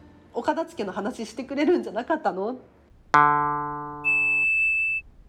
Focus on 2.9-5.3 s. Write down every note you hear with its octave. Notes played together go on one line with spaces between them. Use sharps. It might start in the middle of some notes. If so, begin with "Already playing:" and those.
D3
E7